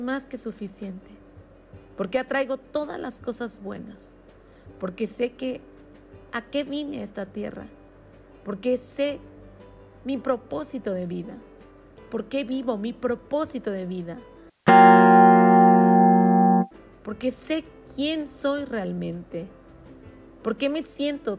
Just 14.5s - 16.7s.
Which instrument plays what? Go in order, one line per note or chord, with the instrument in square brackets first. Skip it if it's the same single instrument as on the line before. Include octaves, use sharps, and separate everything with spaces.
[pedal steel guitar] F#3 A#3 F4 [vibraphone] G5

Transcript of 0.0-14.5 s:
más que suficiente. Porque atraigo todas las cosas buenas. Porque sé que a qué vine a esta tierra. Porque sé mi propósito de vida. ¿Por qué vivo mi propósito de vida?